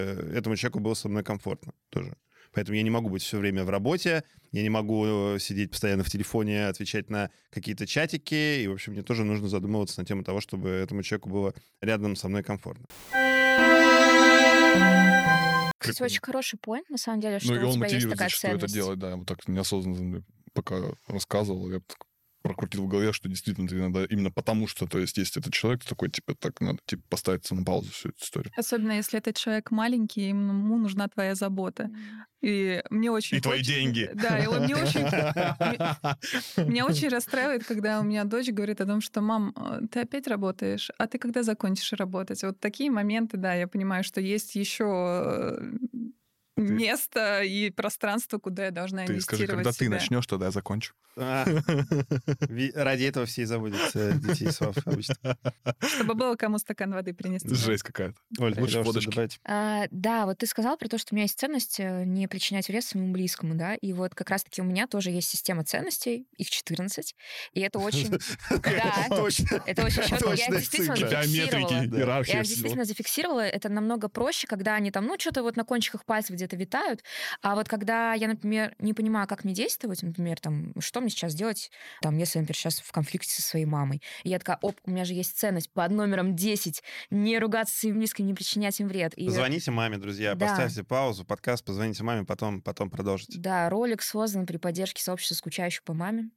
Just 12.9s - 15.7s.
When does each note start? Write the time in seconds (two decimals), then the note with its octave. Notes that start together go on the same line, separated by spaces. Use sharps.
13.14 C4 G5 B6
13.58 B3 E4
14.22 G5
14.75 F#3
15.26 E3 C6